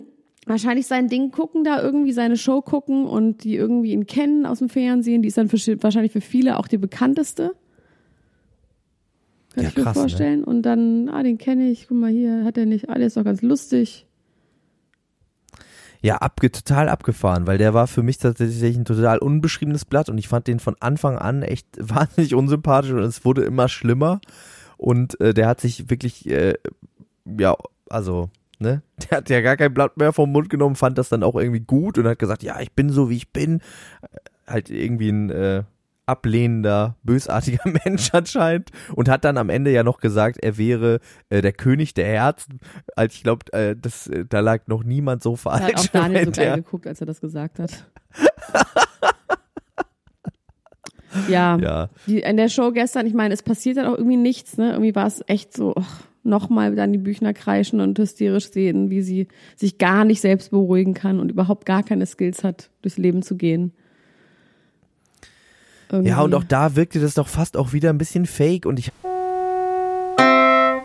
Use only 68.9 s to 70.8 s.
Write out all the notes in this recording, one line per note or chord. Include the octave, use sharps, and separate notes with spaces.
F#4
C4 E5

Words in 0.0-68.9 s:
wahrscheinlich sein Ding gucken, da irgendwie seine Show gucken und die irgendwie ihn kennen aus dem Fernsehen. Die ist dann für, wahrscheinlich für viele auch die bekannteste. Kann ja, ich mir krass, ne? vorstellen. Ne? Und dann, ah, den kenne ich, guck mal hier, hat er nicht, ah, der ist doch ganz lustig. Ja, abge total abgefahren, weil der war für mich tatsächlich ein total unbeschriebenes Blatt und ich fand den von Anfang an echt wahnsinnig unsympathisch und es wurde immer schlimmer. Und äh, der hat sich wirklich, äh, ja, also ne? Der hat ja gar kein Blatt mehr vom Mund genommen, fand das dann auch irgendwie gut und hat gesagt, ja, ich bin so wie ich bin. Halt irgendwie ein äh, ablehnender, bösartiger Mensch anscheinend und hat dann am Ende ja noch gesagt, er wäre äh, der König der Herzen. Also ich glaube, äh, das, äh, da lag noch niemand so falsch. Hat auch Daniel so geil geguckt, als er das gesagt hat. ja, ja. Die, in der Show gestern, ich meine, es passiert dann auch irgendwie nichts, ne? Irgendwie war es echt so, oh, nochmal dann die Büchner kreischen und hysterisch sehen, wie sie sich gar nicht selbst beruhigen kann und überhaupt gar keine Skills hat, durchs Leben zu gehen. Irgendwie. Ja, und auch da wirkte das doch fast auch wieder ein bisschen fake und ich